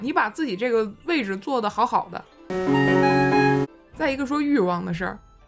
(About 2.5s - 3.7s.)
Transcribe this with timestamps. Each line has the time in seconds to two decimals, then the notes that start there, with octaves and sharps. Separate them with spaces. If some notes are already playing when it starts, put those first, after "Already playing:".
Already playing: F#3
2.67 C#3
2.73 A#5
2.88 F#3
3.02 G#5
3.09 C#3
3.31 C#3 G#5